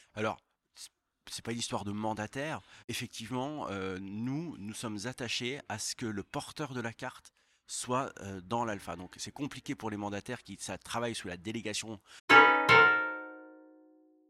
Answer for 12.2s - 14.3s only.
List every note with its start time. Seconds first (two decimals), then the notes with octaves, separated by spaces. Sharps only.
12.29 C#4 D#4 A4 B4 D#5
12.69 F#4 A4 A#4 C5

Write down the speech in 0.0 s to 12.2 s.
Alors, c'est pas une histoire de mandataire. Effectivement, euh, nous, nous sommes attachés à ce que le porteur de la carte soit euh, dans l'alpha. Donc c'est compliqué pour les mandataires qui ça travaillent sous la délégation